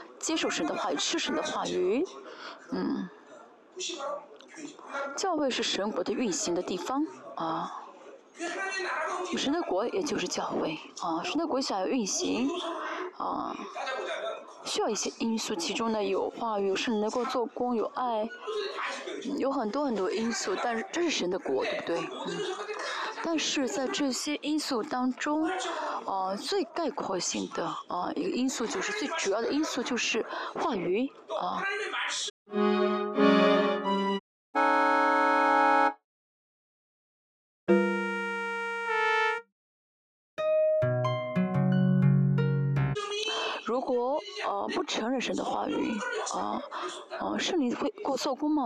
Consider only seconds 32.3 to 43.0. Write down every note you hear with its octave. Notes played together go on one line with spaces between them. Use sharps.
G#3 F#4 G#4 D#5
F#3 G#3 C#4 G#4 D5 D#5
G3 B5
C#4 D#4 A4 F#5 G#5
G3 F4 A#4 B4
A4
D#5
B2
C6
F#3
C#3
F#6
C#3
A#4
C2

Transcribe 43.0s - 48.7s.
如果呃不承认神的话语啊，呃圣灵会过做工吗？